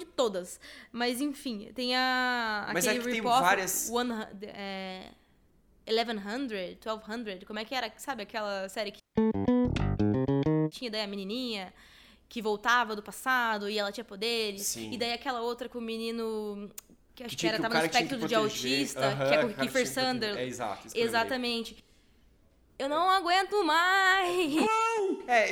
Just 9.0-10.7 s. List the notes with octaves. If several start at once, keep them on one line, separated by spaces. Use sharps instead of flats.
A3
G2
B3
D1
G1
G#2
C3
C#3
D#3